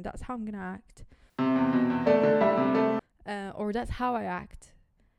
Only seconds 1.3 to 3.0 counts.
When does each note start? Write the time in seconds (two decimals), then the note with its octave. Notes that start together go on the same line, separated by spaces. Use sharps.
1.39 C3
1.56 E2
1.73 B2
1.90 E2
2.06 A3 D5
2.23 D3
2.41 G3 E5
2.57 C3
2.75 A3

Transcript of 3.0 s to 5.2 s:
uh, or that's how I act.